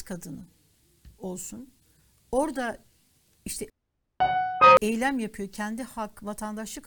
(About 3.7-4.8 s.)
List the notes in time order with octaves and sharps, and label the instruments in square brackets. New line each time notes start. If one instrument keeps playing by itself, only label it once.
[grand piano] F#5
[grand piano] C5 A#5 [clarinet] D#6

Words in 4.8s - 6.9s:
eylem yapıyor, kendi hak, vatandaşlık